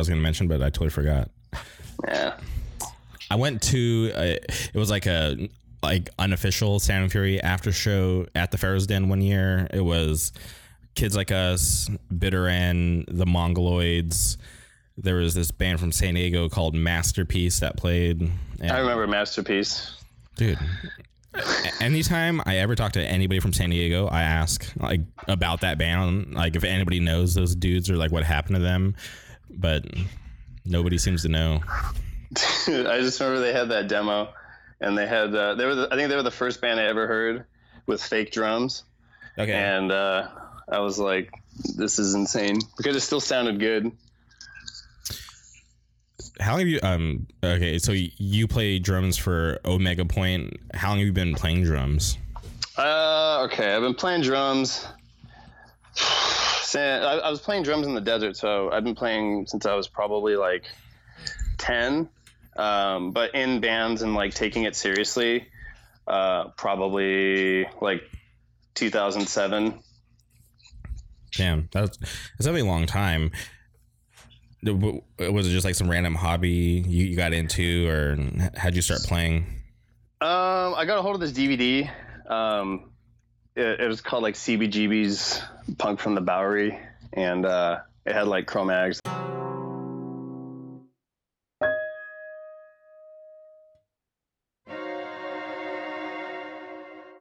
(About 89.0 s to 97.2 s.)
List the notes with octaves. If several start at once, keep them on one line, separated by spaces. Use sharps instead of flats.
C3 E3 F#3
D#5 G#6
D#4 F#4 C5 C#5 F5